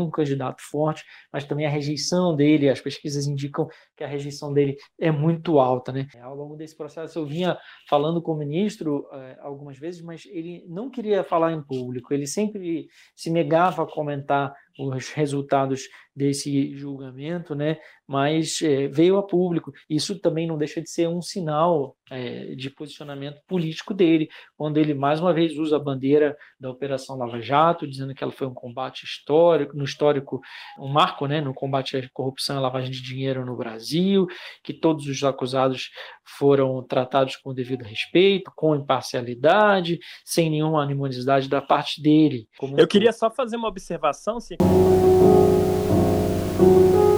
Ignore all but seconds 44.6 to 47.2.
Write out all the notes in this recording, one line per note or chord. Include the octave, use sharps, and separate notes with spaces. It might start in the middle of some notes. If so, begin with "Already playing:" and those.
Already playing: G#1 F#2 F3
F#4
F#4
F#4
G#1 F#2 F3 G#4
G#1 F#2 F3
G#1 F#2 F3 F#4
F#4
G#4